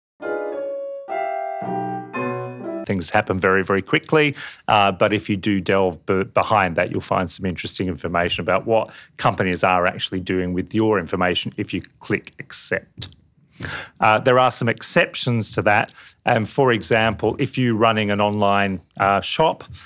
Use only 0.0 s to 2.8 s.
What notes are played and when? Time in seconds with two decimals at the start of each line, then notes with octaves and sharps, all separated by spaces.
0.20 D4 D#4 F4 G#4 B4
0.52 C#5
1.08 G4 E5 F5
1.61 B1 G4
2.14 B2 B3 C#5 C6 A6 D#7
2.60 G3 E4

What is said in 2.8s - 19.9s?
things to happen very, very quickly. Uh, but if you do delve b- behind that, you'll find some interesting information about what companies are actually doing with your information if you click accept. Uh, there are some exceptions to that. And for example, if you're running an online uh, shop,